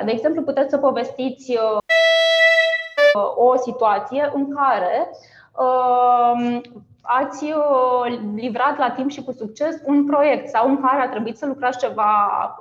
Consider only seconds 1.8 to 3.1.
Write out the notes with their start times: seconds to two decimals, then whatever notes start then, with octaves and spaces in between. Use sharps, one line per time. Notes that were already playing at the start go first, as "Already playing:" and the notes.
1.90 E5
2.98 D5